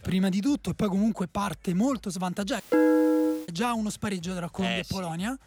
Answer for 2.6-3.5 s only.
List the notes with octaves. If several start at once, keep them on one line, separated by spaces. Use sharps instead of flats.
D#4 B4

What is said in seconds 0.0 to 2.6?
prima di tutto, e poi comunque parte molto svantaggiata.